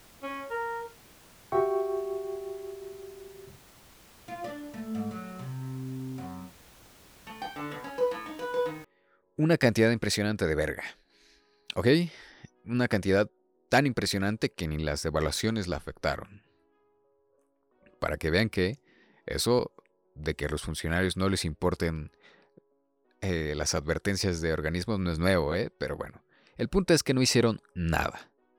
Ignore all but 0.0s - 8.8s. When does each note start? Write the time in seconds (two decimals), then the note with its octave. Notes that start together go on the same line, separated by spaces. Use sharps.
0.23 C#4
0.50 A#4
1.52 F#4 G4 E5 G5 C#6
4.28 F4
4.44 D4
4.74 A3
4.95 G#2
5.11 F#3
5.39 C3
6.18 F#2
7.27 A3
7.42 G5
7.56 D3
7.71 B2
7.84 C#4
7.98 B4
8.11 A2
8.26 D#4
8.39 B4
8.54 B4
8.66 D#3